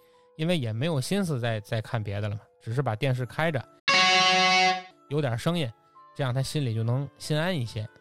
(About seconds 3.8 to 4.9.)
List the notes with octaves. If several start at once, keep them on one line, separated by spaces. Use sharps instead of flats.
F#4 C#5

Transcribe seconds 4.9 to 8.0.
有点声音，这样他心里就能心安一些。